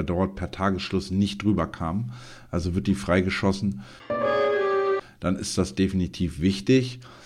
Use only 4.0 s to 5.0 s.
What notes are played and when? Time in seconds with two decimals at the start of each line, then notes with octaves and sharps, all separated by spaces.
4.10 D5
4.21 G#4 C#5
4.56 G4